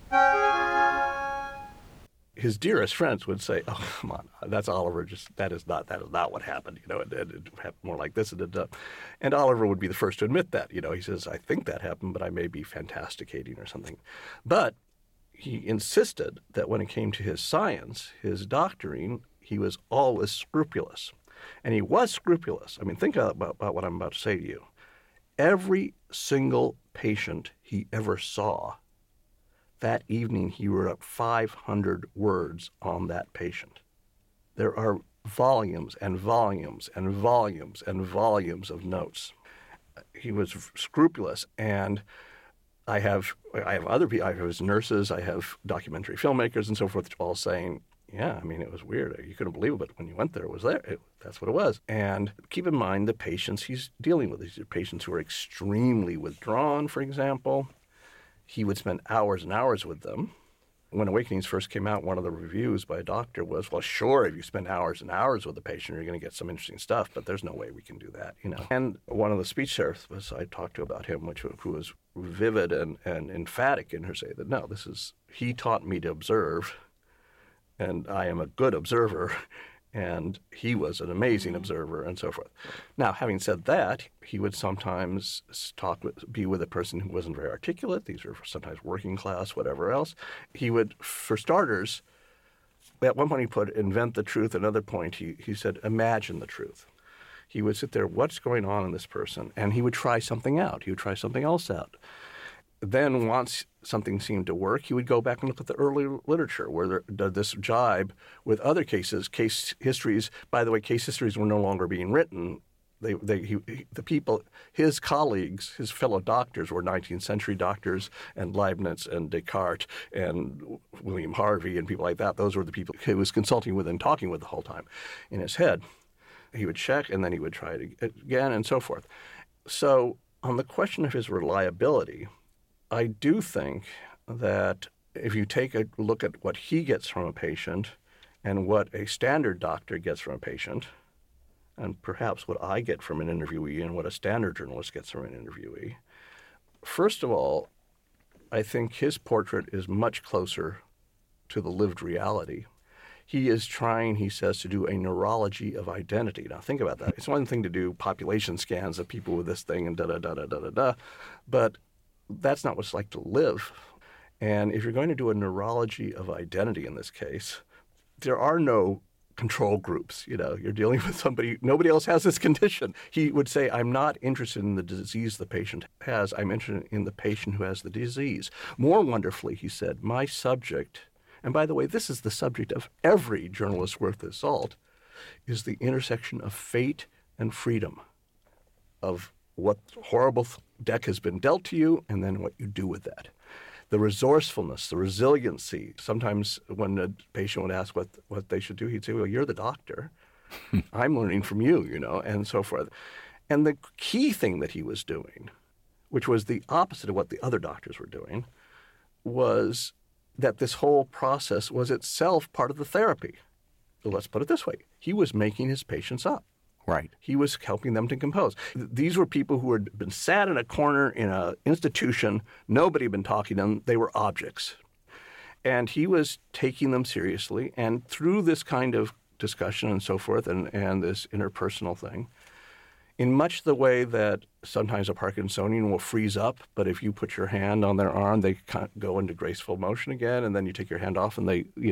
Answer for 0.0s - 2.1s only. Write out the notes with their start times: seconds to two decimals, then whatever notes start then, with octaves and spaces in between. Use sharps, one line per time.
0.12 C#4 G5
0.33 G#4
0.43 G#5
0.52 F4
0.74 C#4
0.93 C#4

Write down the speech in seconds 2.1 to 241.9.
His dearest friends would say, "Oh, come on, that's Oliver. Just that is not that is not what happened. You know, it, it, it happened more like this." And, uh, and Oliver would be the first to admit that. You know, he says, "I think that happened, but I may be fantasticating or something." But he insisted that when it came to his science, his doctoring, he was always scrupulous, and he was scrupulous. I mean, think about, about what I'm about to say to you. Every single patient he ever saw that evening he wrote up 500 words on that patient. There are volumes and volumes and volumes and volumes of notes. He was scrupulous, and I have I have other people. I have nurses. I have documentary filmmakers and so forth, all saying, "Yeah, I mean, it was weird. You couldn't believe it, but when you went there, it was there. It, that's what it was." And keep in mind the patients he's dealing with. These are patients who are extremely withdrawn, for example he would spend hours and hours with them. When Awakenings first came out, one of the reviews by a doctor was, "Well, sure, if you spend hours and hours with a patient, you're going to get some interesting stuff, but there's no way we can do that." You know. And one of the speech therapists I talked to about him, which who was vivid and, and emphatic in her say that no, this is he taught me to observe, and I am a good observer, and he was an amazing mm-hmm. observer and so forth. Now, having said that, he would sometimes talk with, be with a person who wasn't very articulate. These were sometimes working class, whatever else. He would, for starters, at one point he put invent the truth. Another point he, he said imagine the truth. He would sit there, what's going on in this person? And he would try something out. He would try something else out. Then once something seemed to work, he would go back and look at the early literature where there, did this jibe with other cases, case histories. By the way, case histories were no longer being written. They, they, he, the people, his colleagues, his fellow doctors were 19th century doctors and Leibniz and Descartes and William Harvey and people like that. Those were the people he was consulting with and talking with the whole time in his head. He would check and then he would try it again and so forth. So, on the question of his reliability, I do think that if you take a look at what he gets from a patient and what a standard doctor gets from a patient, and perhaps what I get from an interviewee and what a standard journalist gets from an interviewee. First of all, I think his portrait is much closer to the lived reality. He is trying, he says, to do a neurology of identity. Now, think about that. It's one thing to do population scans of people with this thing and da da da da da da da, but that's not what it's like to live. And if you're going to do a neurology of identity in this case, there are no control groups. You know, you're dealing with somebody, nobody else has this condition. He would say, I'm not interested in the disease the patient has. I'm interested in the patient who has the disease. More wonderfully, he said, my subject, and by the way, this is the subject of every journalist worth his salt, is the intersection of fate and freedom, of what horrible deck has been dealt to you, and then what you do with that the resourcefulness, the resiliency. Sometimes when a patient would ask what what they should do, he'd say, "Well, you're the doctor. I'm learning from you," you know, and so forth. And the key thing that he was doing, which was the opposite of what the other doctors were doing, was that this whole process was itself part of the therapy. So let's put it this way: he was making his patients up. Right. He was helping them to compose. These were people who had been sat in a corner in an institution. Nobody had been talking to them. They were objects. And he was taking them seriously. And through this kind of discussion and so forth and, and this interpersonal thing, in much the way that sometimes a Parkinsonian will freeze up, but if you put your hand on their arm, they go into graceful motion again, and then you take your hand off, and they, you